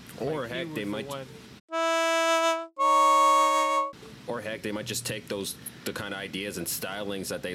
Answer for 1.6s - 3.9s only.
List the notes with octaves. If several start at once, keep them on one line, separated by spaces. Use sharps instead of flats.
E4
D#4 C#5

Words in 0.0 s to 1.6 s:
Or Like, heck, they the might- one-